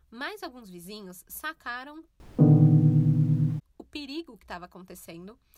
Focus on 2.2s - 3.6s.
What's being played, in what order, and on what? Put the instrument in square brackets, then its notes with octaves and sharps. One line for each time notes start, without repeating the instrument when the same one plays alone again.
[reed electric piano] A#2 D3 D#3 B3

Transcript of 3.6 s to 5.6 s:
o perigo que estava acontecendo,